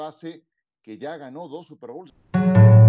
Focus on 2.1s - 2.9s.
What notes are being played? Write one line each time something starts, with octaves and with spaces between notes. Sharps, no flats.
F#3
A2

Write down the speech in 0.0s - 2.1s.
base que ya ganó dos Super Bowls